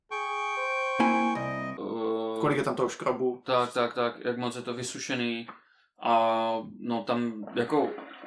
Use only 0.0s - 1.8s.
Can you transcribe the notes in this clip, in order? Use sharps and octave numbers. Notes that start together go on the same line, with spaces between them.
G#4 G5 C#6
C5
A#3 E4 G#5
C2 D#5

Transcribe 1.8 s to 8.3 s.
Uh, Kolik je tam toho škrobu. Tak, tak, tak, jak moc je to vysušený. A no tam jako